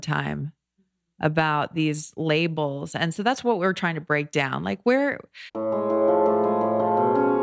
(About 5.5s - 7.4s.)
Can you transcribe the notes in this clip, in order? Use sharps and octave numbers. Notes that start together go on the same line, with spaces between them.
A2
G#3
A2
F3
A2
G#3
A2
F3
B2
C#4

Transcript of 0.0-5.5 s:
time about these labels. And so that's what we're trying to break down. Like where